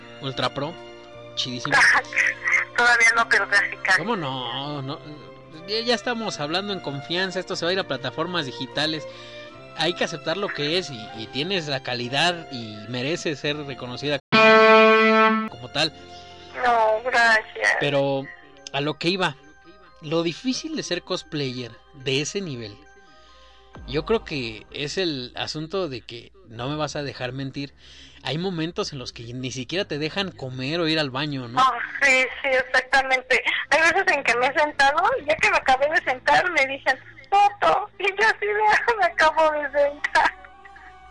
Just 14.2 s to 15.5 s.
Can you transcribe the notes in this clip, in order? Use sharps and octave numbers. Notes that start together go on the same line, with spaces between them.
A3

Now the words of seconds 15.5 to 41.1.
como tal. No, gracias. Pero a lo que iba, lo difícil de ser cosplayer de ese nivel, yo creo que es el asunto de que no me vas a dejar mentir. Hay momentos en los que ni siquiera te dejan comer o ir al baño, ¿no? Oh, sí, sí, exactamente. Hay veces en que me he sentado y ya que me acabé de sentar me dicen, foto, y yo así me acabo de sentar.